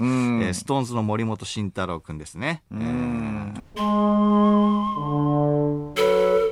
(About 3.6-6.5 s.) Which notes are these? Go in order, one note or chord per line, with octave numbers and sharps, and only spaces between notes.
G#3 C6
D3
F#3 A4 B4 C#5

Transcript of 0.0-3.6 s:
んえーストーンズの森本慎太郎くんですね。えーうん。